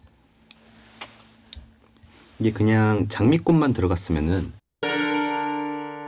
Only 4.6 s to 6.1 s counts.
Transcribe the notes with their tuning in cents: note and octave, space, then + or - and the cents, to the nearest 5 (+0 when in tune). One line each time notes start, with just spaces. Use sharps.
D3 +0 A#4 +0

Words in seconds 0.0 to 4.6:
이게 그냥 장미꽃만 들어갔으면은